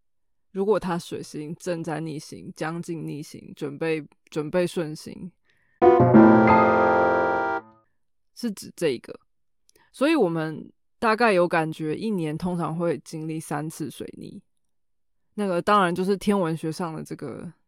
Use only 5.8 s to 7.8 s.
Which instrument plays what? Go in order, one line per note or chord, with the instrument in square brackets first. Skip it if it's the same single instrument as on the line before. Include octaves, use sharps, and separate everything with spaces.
[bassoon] B3 [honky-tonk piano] F4 F#4
[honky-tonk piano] B2 [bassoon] F3
[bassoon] F2 [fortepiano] A2 [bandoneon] E4 G4 A#4
[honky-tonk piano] A5 D#6 C7